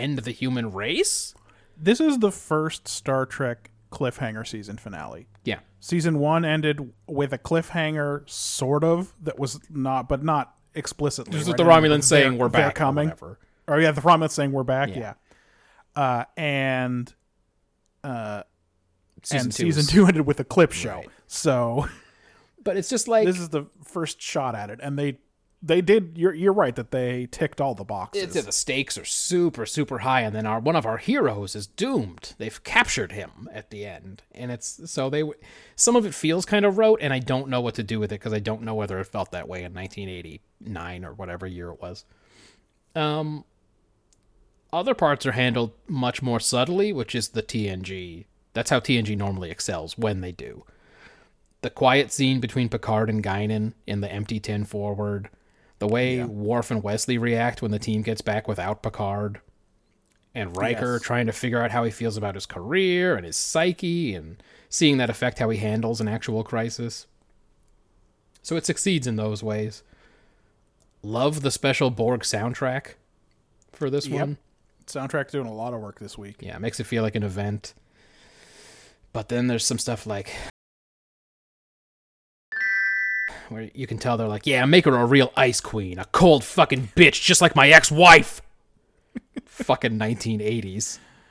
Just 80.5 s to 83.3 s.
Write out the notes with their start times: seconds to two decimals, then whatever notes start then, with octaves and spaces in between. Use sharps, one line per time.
82.52 A6
82.56 G6
82.61 B6